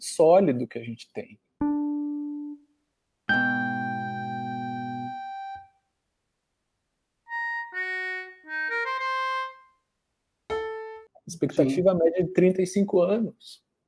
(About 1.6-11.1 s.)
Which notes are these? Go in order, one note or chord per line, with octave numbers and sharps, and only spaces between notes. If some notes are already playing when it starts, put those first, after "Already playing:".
D4
G#2 B2 G5 G6
A#5
F#4
D#4
A#4
C5
C5
A4